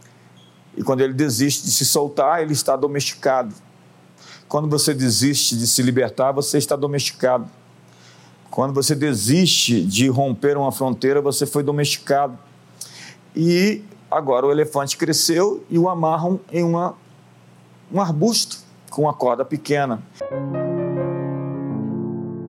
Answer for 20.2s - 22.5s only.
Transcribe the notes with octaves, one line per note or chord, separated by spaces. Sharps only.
C#5
C#3 C5
F3
D#5
F3
D5
C#3
C5
F3 C#5
C#3
C#3
C#3
A2
F3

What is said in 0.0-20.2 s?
E quando ele desiste de se soltar, ele está domesticado. Quando você desiste de se libertar, você está domesticado. Quando você desiste de romper uma fronteira, você foi domesticado. E Agora o elefante cresceu e o amarram em uma, um arbusto com uma corda pequena.